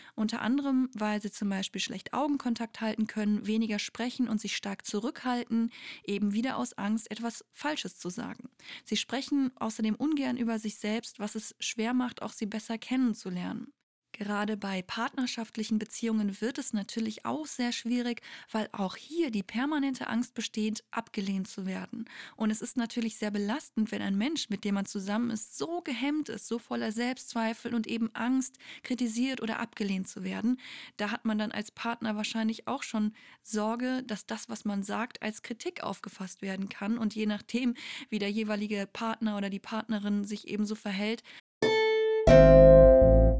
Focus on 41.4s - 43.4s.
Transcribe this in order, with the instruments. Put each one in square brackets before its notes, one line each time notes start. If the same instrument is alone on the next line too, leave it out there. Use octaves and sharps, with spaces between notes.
[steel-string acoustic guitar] A4
[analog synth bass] G#1 [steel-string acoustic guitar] F3 C4 E5
[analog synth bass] A1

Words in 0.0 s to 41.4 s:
unter anderem, weil sie zum Beispiel schlecht Augenkontakt halten können, weniger sprechen und sich stark zurückhalten, eben wieder aus Angst, etwas Falsches zu sagen sagen. Sie sprechen außerdem ungern über sich selbst, was es schwer macht, auch sie besser kennenzulernen. Gerade bei partnerschaftlichen Beziehungen wird es natürlich auch sehr schwierig, weil auch hier die permanente Angst besteht, abgelehnt zu werden. Und es ist natürlich sehr belastend, wenn ein Mensch, mit dem man zusammen ist, so gehemmt ist, so voller Selbstzweifel und eben Angst, kritisiert oder abgelehnt zu werden. Da hat man dann als Partner wahrscheinlich auch schon Sorge, dass das, was man sagt, als Kritik aufgefasst werden kann. Und je nachdem, wie der jeweilige Partner oder die Partnerin sich ebenso verhält,